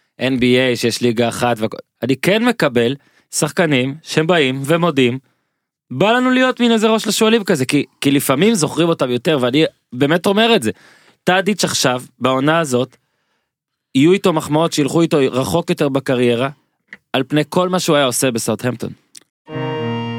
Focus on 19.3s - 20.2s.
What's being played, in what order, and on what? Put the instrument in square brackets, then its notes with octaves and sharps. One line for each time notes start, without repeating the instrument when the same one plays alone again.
[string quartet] C3 D#3 A#4
A#2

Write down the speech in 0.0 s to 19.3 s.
NBA שיש ליגה אחת והכל, אני כן מקבל שחקנים שבאים ומודים. בא לנו להיות מין איזה ראש לשועלים כזה כי כי לפעמים זוכרים אותם יותר ואני באמת אומר את זה. טאדיץ' עכשיו בעונה הזאת יהיו איתו מחמאות שילכו איתו רחוק יותר בקריירה על פני כל מה שהוא היה עושה בסאוטהמפטון.